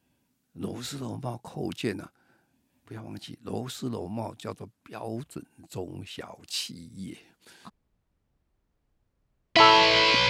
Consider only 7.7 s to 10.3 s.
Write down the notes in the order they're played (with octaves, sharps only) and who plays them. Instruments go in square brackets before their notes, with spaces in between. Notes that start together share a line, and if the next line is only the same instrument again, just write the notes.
[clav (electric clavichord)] E4 A4 [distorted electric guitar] B4 C#5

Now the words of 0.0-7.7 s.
螺丝螺帽扣件呢、啊？”不要忘记，楼市楼帽叫做标准中小企业